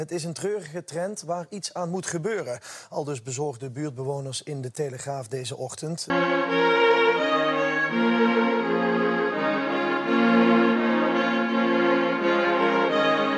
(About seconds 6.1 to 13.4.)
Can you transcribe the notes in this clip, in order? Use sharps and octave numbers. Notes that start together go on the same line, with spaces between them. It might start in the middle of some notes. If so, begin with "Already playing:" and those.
Already playing: F3 C#4 C#5
F3 C#4 A#4
D#3 C#4 D#5
C#5
F3 A#3 C#4 A#4
F3 A#3 C#4 G#4
D#3 G#3 C#4 D#4
F4
F3 A#3 C#4 F4
F3 A#3 C#4 D#4
F4
F3 A#3 C#4 F4
F3 G#3 C#4 F4
A#4
D#3 G#3 C#4 D#5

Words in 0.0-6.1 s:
Het is een treurige trend waar iets aan moet gebeuren. Al dus bezorgde buurtbewoners in de Telegraaf deze ochtend.